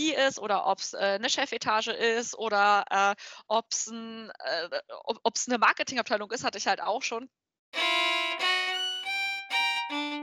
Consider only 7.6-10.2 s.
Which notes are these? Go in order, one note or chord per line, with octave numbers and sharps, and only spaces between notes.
E4 F4
F#4 D#5
F#6
G5
G5 A#5
D4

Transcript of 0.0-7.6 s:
ist oder ob es äh, eine Chefetage ist oder äh, ob es ein, äh, eine Marketingabteilung ist, hatte ich halt auch schon.